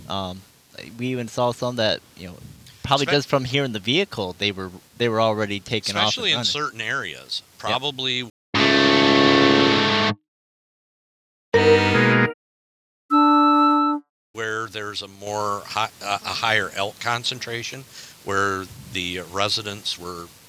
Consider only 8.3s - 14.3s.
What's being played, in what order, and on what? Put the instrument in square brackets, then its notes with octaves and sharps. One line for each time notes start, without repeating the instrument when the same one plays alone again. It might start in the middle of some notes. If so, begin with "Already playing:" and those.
[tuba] C#2 [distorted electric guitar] G#2 A3
[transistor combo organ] G2 [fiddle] B3 D#4 [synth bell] A#4
[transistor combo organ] B2 G#3 A#3
[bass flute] D4 [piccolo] E6